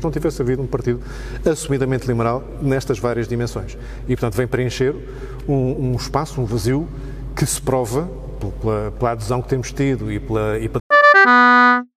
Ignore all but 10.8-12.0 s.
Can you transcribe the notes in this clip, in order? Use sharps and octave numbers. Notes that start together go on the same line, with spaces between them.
D5
D5
G4
B3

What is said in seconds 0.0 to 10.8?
não tivesse havido um partido assumidamente liberal nestas várias dimensões. E, portanto, vem preencher um, um espaço, um vazio, que se prova pela, pela, adesão que temos tido e pela, e pela